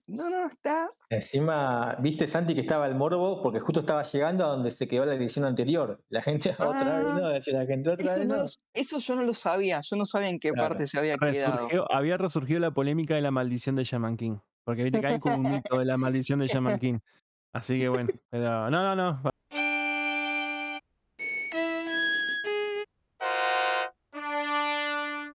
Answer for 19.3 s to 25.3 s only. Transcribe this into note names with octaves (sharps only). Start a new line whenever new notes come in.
D4 G5
C#7
E4 E5
G#6
G#4
F4 F#4 A#4 C5 D#5 F#5
D4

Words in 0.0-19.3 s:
No, no, está. Encima, viste Santi que estaba el morbo porque justo estaba llegando a donde se quedó la edición anterior. La gente otra vez no, decía la gente otra Eso, vez no no. eso yo no lo sabía. Yo no sabía en qué Claro. parte se había quedado. Había resurgido la polémica de la maldición de Shaman King. Porque viste que hay como un mito de la maldición de Shaman King. Así que bueno, pero no, no, no.